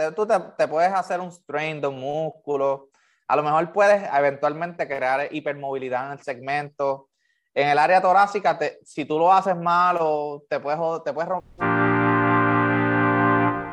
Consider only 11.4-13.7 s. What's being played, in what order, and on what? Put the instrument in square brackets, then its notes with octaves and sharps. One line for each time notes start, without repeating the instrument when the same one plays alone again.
[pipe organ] A#2 F3 A#3 D4 G4